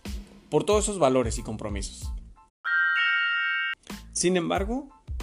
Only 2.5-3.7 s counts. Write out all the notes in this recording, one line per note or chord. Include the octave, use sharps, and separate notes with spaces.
E6 F6 G6 A#6
F6 G6 A#6 C#7 E7 F7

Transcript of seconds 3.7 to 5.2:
Sin embargo,